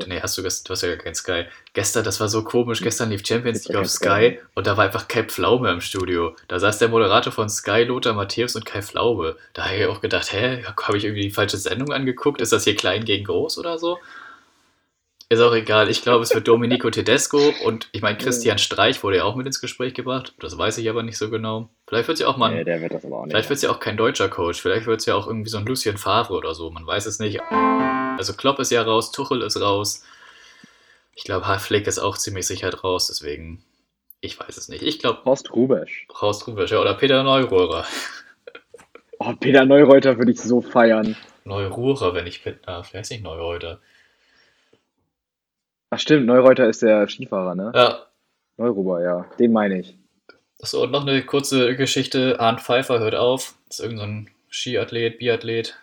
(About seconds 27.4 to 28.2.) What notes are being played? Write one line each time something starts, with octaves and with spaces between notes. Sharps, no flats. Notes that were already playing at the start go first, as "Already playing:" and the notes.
Already playing: E4
A3 C4
C3